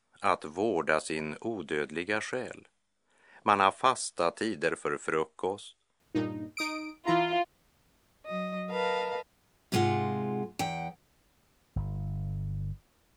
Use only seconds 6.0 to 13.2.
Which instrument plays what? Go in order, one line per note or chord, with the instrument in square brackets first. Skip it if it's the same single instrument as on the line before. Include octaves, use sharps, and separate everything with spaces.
[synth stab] G2 A#2 D#4
D#4 D#6 D7
[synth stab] E3 E4 A#5 [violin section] F4
[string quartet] F#3 D#5
A#4 B4 D#5 F5 A5
[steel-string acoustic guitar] G#2 C3 G#3 A3 F4 F#5
E2 F#5 G5
[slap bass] G1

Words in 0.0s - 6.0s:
att vårda sin odödliga själ. Man har fasta tider för frukost,